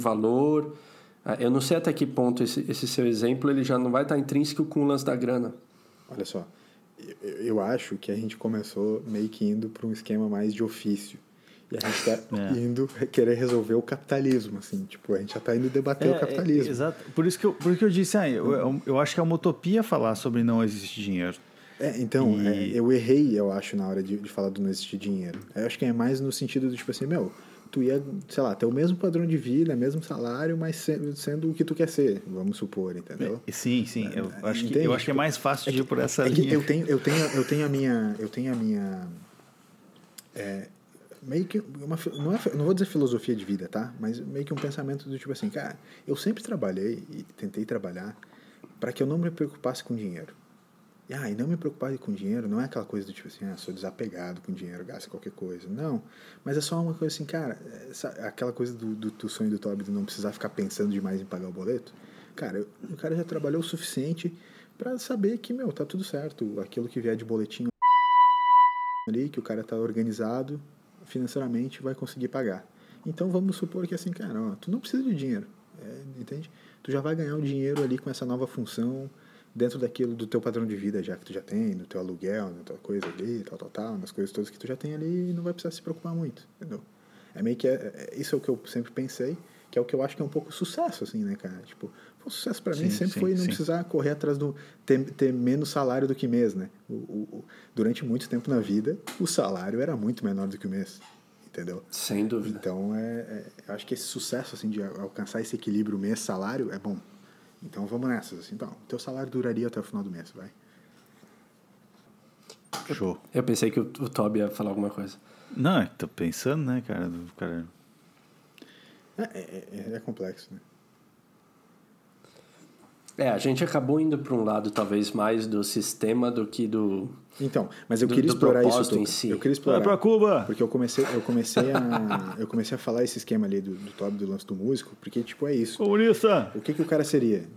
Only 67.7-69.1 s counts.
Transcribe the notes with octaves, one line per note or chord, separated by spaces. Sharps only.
B5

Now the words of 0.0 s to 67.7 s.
valor. Ah, Eu não sei até que ponto esse, esse seu exemplo ele já não vai estar intrínseco com o lance da grana. Olha só, eu, eu acho que a gente começou meio que indo para um esquema mais de ofício. E a gente está É. indo querer resolver o capitalismo, assim. Tipo, a gente já está indo debater o capitalismo. É, exato. Por isso que eu, por isso que eu disse, ah, eu, eu, eu acho que é uma utopia falar sobre não existe dinheiro. É, então, E- é, eu errei, eu acho, na hora de, de falar do não existir dinheiro. Eu acho que é mais no sentido do tipo assim, meu, tu ia, sei lá, ter o mesmo padrão de vida, mesmo salário, mas sendo, sendo o que tu quer ser, vamos supor, entendeu? E Sim, sim. Eu acho, que, eu acho que é Tipo, mais fácil de ir por essa É que linha. eu tenho, eu tenho, eu tenho a minha, eu tenho a minha, é, meio que uma, não, é, não vou dizer filosofia de vida, tá? Mas meio que um pensamento do tipo assim, cara, eu sempre trabalhei e tentei trabalhar para que eu não me preocupasse com dinheiro. E, ah, e não me preocupar com dinheiro não é aquela coisa do tipo assim, ah, sou desapegado com dinheiro, gasto qualquer coisa. Não. Mas é só uma coisa assim, cara, essa- aquela coisa do, do, do sonho do Toby de não precisar ficar pensando demais em pagar o boleto. Cara, eu- o cara já trabalhou o suficiente para saber que, meu, tá tudo certo. Aquilo que vier de boletim